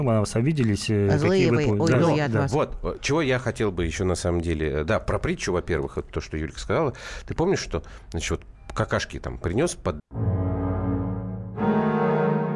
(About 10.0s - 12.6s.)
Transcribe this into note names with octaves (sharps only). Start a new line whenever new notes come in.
A1 F#2
D#3 F#3 G#3 A3